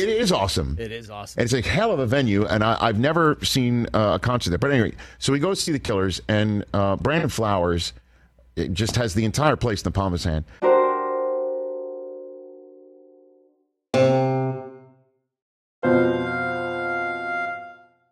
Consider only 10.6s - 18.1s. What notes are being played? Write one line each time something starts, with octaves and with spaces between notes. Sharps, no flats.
D4 F#4 G4 A#4 C5
C3
F2 B2 C5 F5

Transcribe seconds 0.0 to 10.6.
It is awesome. It is awesome. And it's a hell of a venue, and I, I've never seen uh, a concert there. But anyway, so we go see the Killers, and uh, Brandon Flowers it just has the entire place in the palm of his hand.